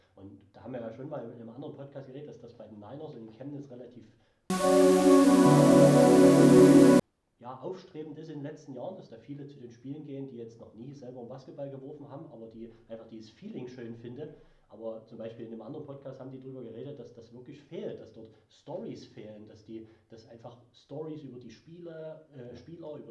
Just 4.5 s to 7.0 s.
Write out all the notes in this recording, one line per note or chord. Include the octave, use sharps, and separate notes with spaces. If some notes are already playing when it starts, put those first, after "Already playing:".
Already playing: F#3 F#4
D5
C#4 C#5
D4 D5
C#4 C#5
B3 B4
E4
D3 D4